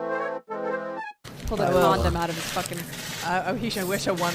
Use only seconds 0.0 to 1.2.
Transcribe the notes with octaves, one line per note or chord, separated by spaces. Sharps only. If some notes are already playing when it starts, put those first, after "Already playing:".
Already playing: E3 A3 C4
C5
C#5
E3 G#3 C4 A4
A4
C5
A5
G#5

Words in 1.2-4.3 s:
Pull the I will. condom out of his fucking. I, I wish I wish I won.